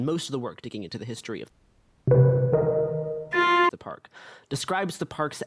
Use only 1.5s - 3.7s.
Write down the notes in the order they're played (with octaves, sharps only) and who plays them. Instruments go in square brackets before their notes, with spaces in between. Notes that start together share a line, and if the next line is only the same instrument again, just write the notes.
[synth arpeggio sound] C3 B4
D#3 A#4 D#5
[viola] F4 [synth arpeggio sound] A6